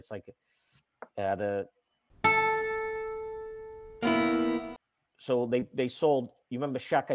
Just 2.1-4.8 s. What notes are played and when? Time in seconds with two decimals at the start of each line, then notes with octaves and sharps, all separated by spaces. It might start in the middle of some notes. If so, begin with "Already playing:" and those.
2.24 A4
4.03 A#3 B3 E4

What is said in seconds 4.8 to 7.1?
so they they sold. You remember Xeka?